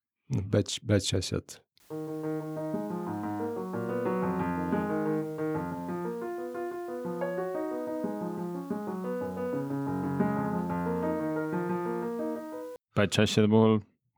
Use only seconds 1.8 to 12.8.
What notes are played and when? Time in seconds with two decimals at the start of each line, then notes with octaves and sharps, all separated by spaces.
1.90 D#3
2.07 D#3
2.23 D#3
2.40 D#3
2.56 D#4
2.74 G#3
2.90 F3
3.07 G#2
3.23 G#2
3.39 A#3
3.56 F#3
3.73 A#2
3.89 B3
4.05 F#3
4.22 F2
4.39 F2
4.56 D#3
4.72 G#3
4.89 D#3
5.05 D#3
5.22 D#3
5.38 D#3
5.55 F2
5.71 F2
5.88 F3
6.05 A#3
6.22 F4
6.38 B3
6.54 F4
6.71 F4
6.88 B3
7.05 F3
7.21 C#5
7.38 F#4
7.54 D#4
7.71 B3
7.87 D#4
8.04 G#3
8.21 F3
8.37 F3
8.54 C#4
8.70 G#3
8.87 F#3
9.04 B3
9.21 F#2
9.37 B3
9.53 C#3
9.70 C#3
9.87 F#2
10.03 C#3
10.20 G#3
10.36 F2
10.53 F3
10.70 F2
10.86 A#3
11.03 D#4
11.20 D#3
11.36 A#4
11.52 F3
11.69 F3
11.86 A#3
12.02 A#3
12.19 D#4
12.35 D#4
12.52 B4